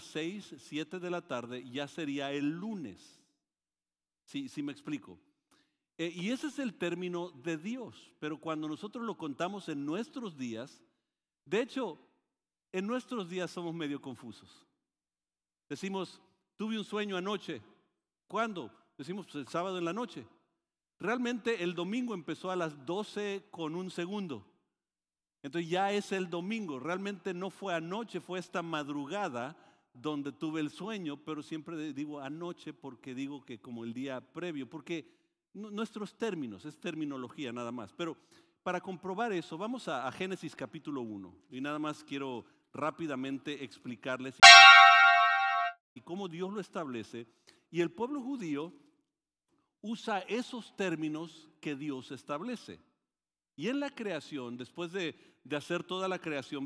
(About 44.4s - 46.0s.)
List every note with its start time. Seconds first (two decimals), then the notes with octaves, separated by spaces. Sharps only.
44.43 F5 G5 C#6 E6 F6 A#6